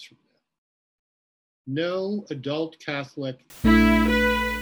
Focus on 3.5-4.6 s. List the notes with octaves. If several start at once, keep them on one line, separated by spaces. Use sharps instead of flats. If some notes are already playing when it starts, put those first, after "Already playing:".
A#1 A3 D4 E4
B4